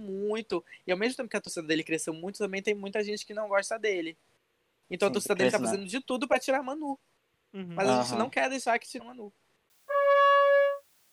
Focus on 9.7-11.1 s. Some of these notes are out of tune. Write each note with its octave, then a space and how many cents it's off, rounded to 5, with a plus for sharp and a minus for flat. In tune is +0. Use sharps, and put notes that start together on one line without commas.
C#5 +25